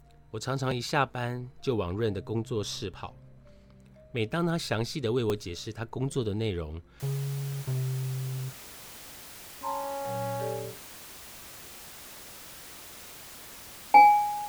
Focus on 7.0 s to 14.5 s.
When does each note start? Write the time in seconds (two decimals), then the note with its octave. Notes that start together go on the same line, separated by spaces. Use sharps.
7.02 C#3
7.67 C3
9.63 C#4 A5 A#5 C6
10.05 A#2 F#3
10.40 G4 A4 D5
13.94 G#5